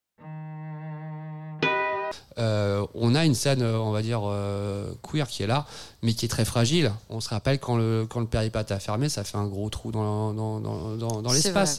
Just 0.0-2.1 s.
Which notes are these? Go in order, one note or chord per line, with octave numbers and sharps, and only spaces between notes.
D#3
G4 B4 D#5